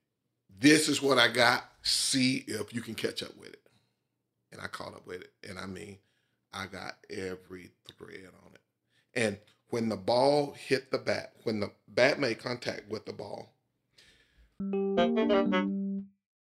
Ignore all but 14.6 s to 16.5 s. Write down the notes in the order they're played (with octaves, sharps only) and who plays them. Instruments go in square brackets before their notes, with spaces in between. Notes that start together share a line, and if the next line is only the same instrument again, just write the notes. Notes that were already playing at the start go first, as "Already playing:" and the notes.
Already playing: [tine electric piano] G3
G4
[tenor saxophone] F3 [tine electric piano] A#3
[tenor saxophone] A3
[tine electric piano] D4
[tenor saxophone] G#3
G3
[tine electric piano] G3
[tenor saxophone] F#3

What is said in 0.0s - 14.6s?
this is what I got. See if you can catch up with it. And I caught up with it. And I mean, I got every thread on it. And when the ball hit the bat, when the bat made contact with the ball,